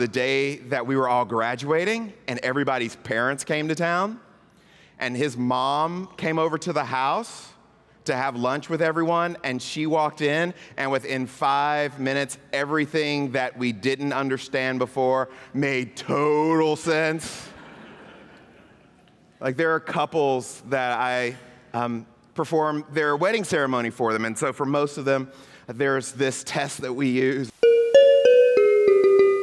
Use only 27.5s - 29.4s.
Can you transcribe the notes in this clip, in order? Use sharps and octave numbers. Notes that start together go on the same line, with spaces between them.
A#4
C#5
B4
G#4
G4
G4
G4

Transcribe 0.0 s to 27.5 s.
the day that we were all graduating, and everybody's parents came to town. And his mom came over to the house to have lunch with everyone, and she walked in, and within five minutes, everything that we didn't understand before made total sense. Like there are couples that I um, perform their wedding ceremony for them. And so for most of them, there's this test that we use,